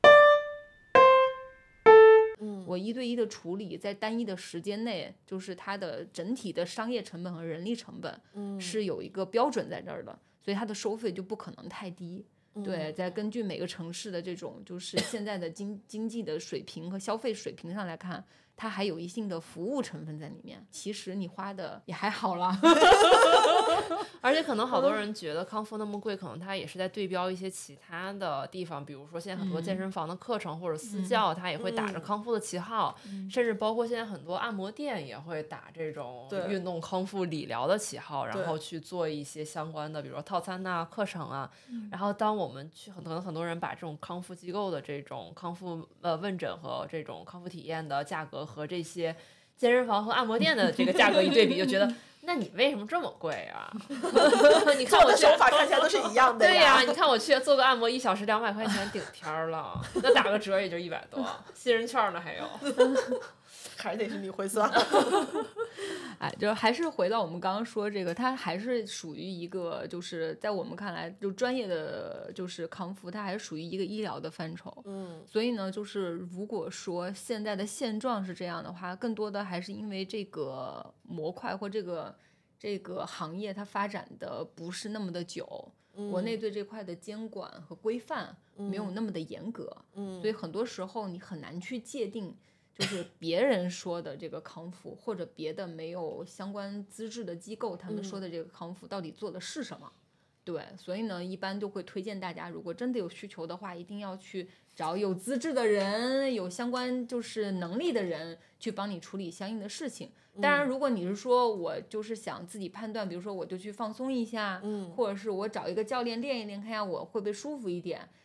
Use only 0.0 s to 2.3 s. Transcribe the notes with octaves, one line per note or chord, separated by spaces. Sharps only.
D5
C5
A4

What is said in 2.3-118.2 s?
嗯，我一对一的处理，在单一的时间内，就是它的整体的商业成本和人力成本，嗯，是有一个标准在这儿的，所以它的收费就不可能太低。对，在根据每个城市的这种就是现在的经经济的水平和消费水平上来看，它还有一定的服务成分在里面。其实你花的也还好啦。而且可能好多人觉得康复那么贵，可能它也是在对标一些其他的地方，比如说现在很多健身房的课程或者私教，它也会打着康复的旗号，甚至包括现在很多按摩店也会打这种运动康复理疗的旗号，然后去做一些相关的，比如说套餐呐、课程啊。然后当我们去，可能很多人把这种康复机构的这种康复呃问诊和这种康复体验的价格和这些。健身房和按摩店的这个价格一对比，就觉得那你为什么这么贵啊？你看我手法看起来都是一样的。对呀，你看我去做个按摩，一小时两百块钱顶天了，那打个折也就一百多，新人券呢还有。还得是你会算，哎，就还是回到我们刚刚说这个，它还是属于一个，就是在我们看来，就专业的就是康复，它还是属于一个医疗的范畴。嗯，所以呢，就是如果说现在的现状是这样的话，更多的还是因为这个模块或这个这个行业它发展的不是那么的久，国内对这块的监管和规范没有那么的严格，嗯，所以很多时候你很难去界定。就是别人说的这个康复，或者别的没有相关资质的机构，他们说的这个康复到底做的是什么？对，所以呢，一般都会推荐大家，如果真的有需求的话，一定要去找有资质的人、有相关就是能力的人去帮你处理相应的事情。当然，如果你是说我就是想自己判断，比如说我就去放松一下，嗯，或者是我找一个教练练一练，看下我会不会舒服一点，